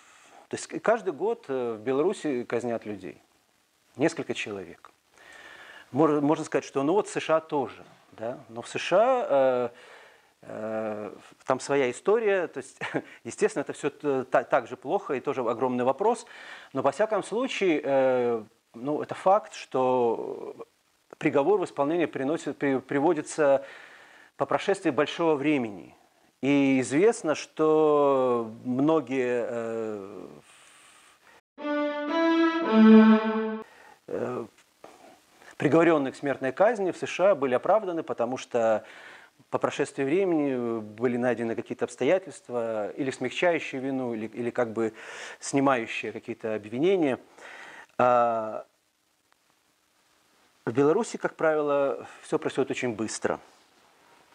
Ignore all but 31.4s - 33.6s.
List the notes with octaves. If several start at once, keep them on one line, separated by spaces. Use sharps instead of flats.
D4
E4
A3